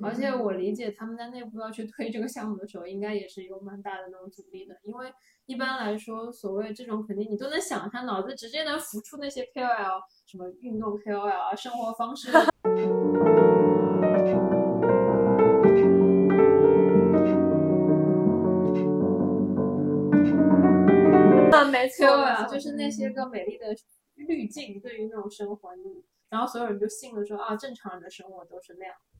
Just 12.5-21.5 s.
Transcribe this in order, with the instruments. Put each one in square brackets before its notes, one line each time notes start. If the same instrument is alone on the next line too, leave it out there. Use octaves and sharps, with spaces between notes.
[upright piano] F#3 A4
F#3
A#4
G2
A#4
A1
A4
F#3 A#4
G2
G2
F#3
D#5
F#3 D5
C2
C2 D5
A#2
A#4
C2 C5
C2
A#4
C2
A4
C2
F#1 G4
F#2
F#2
D3
G4
F#2 A4
D3
A#4
F#2
A#4
F#1
F#3 D#4
F#2
D#3
F#3
D#3
F#3
F#1
F#3
D3
D3
G1
G1
G1
G1
D3
G1
F#1 D4
F#2
D#4
F#2
F#4
F#2
F#1 G4
D3 D#4
F#4
F#1
C5
D5